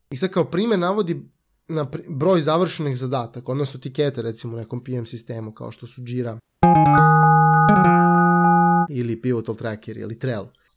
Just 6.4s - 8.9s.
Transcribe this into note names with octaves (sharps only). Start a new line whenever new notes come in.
F3 G#5
D#3
D3
D#3 D#6 F#6
G#5
D#6 F#6
G#3
F#3
F3 G#5
D#6 F#6
G#5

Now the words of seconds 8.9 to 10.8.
ili Pivotal Tracker ili Trello.